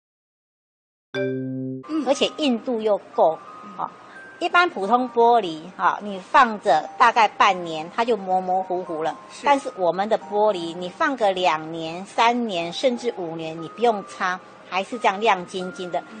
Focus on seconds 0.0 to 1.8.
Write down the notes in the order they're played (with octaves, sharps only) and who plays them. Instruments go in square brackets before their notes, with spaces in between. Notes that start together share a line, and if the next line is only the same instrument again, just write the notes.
[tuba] C3 [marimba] G4 D5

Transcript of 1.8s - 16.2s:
而且硬度又够，啊、一般普通玻璃哈、你放着大概半年，它就模模糊糊了。但是我们的玻璃，你放个两年、三年，甚至五年，你不用擦，还是这样亮晶晶的。